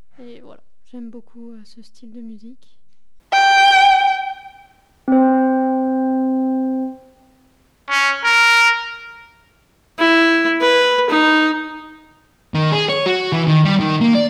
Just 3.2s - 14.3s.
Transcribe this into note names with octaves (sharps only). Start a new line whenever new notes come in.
G5
C4 C5
C#4
A#4
E4
B4
D#4
D#3
G#4
C#5
F#4
E3
D#3
G3
D#3
A#3
D5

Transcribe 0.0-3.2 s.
Et voilà, j'aime beaucoup euh, ce style de musique.